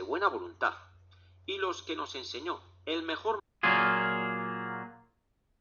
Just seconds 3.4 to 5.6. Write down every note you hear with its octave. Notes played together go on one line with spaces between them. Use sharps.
A#2 F#3 A#3 F4 G#4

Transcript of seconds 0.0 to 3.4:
buena voluntad. Y los que nos enseñó el mejor